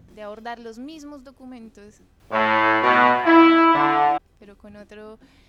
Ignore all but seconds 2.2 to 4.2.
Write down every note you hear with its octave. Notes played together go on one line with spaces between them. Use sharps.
A2
B2
E4
D3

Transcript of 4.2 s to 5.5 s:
pero con otro